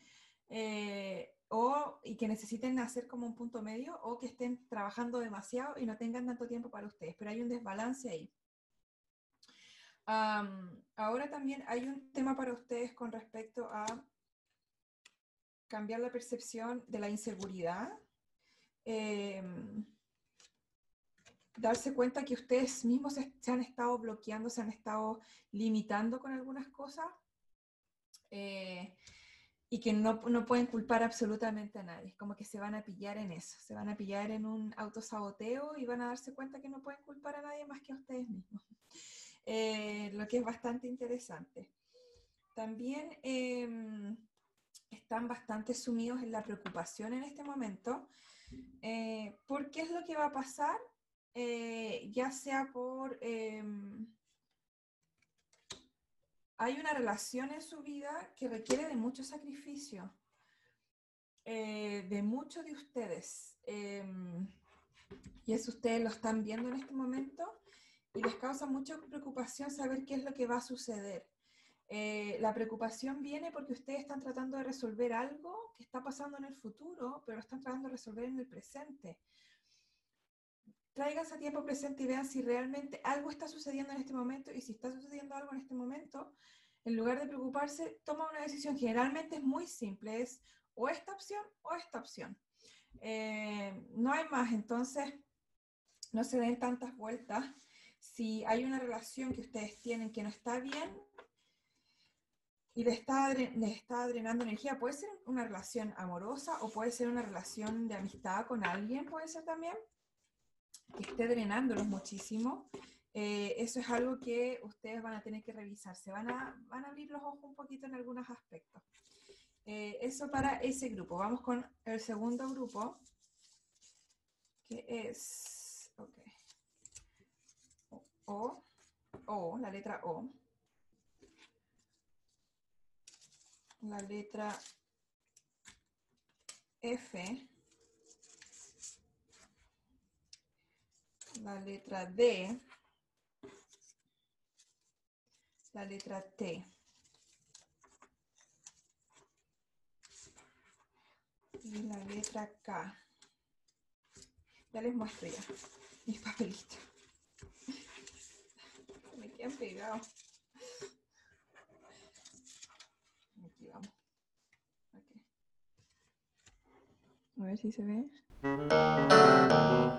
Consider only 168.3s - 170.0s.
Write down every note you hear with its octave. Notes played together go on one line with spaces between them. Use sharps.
C#3
D3
D#2 D#3
C#3
D3 F#3 A3
C3
D#2 A#2
B2